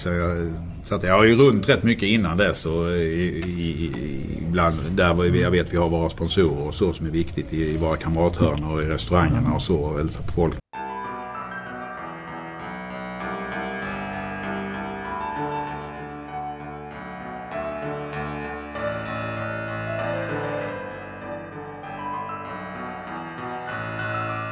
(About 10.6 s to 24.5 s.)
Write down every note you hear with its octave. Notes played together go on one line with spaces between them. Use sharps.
C2 A5
B5
B2 D6
D6
B1 E6
G6
B2 F#6
D6
E2
E2
B1
B1
C2 D6
C2
G1
G1
C2
C2
D2 B5
A5
D3 A5
A5
D2
D3
D2 F#5
D2
B1
B2
D2 E5
D3
D2
D2
A1 D5
A1
A1
A1
E5
E2 D5
C5
D3 B4
D5
C5
G1 B4
C5
G1
E2 D5
D3
G1 G5
B5
G1 C6
E6
B1
B2
E2
B2
A1 F#6
A1 F#6
E6
D6